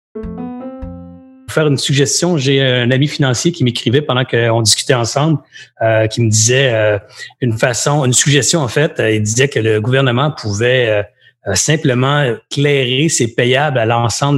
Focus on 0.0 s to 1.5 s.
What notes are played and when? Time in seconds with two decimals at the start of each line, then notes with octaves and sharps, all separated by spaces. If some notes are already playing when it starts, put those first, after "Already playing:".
0.15 A3
0.23 F2
0.38 B3
0.60 C4
0.82 F2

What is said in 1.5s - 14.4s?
faire une suggestion. J'ai un ami financier qui m'écrivait pendant qu'on discutait ensemble, qui me disait une façon, une suggestion en fait. il disait que le gouvernement pouvait simplement clairer ses payables à l'ensemble